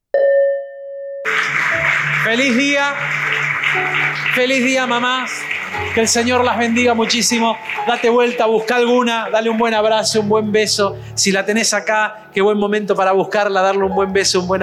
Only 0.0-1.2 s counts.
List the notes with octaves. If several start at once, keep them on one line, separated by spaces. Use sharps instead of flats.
C#5